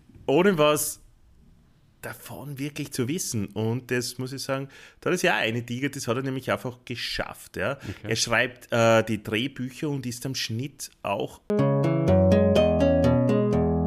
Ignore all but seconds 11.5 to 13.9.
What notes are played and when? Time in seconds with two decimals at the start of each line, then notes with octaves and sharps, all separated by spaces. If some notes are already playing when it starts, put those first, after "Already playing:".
Already playing: G#3
11.59 C#3
11.84 E3
12.08 F#2
12.32 G#3
12.55 E2 D#5
12.80 C#4
13.04 B2
13.29 G#3
13.53 E2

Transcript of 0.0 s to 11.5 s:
ohne was davon wirklich zu wissen. Und das muss ich sagen, da es ja eine Tiger, das hat er nämlich einfach geschafft. Ja. Er schreibt äh, die Drehbücher und ist am Schnitt auch